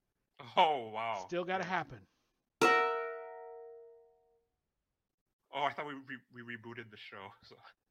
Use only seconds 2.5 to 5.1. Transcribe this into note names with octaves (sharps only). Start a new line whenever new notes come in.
A#4 E5 F#5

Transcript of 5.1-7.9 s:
Oh, I thought we re- we rebooted the show, so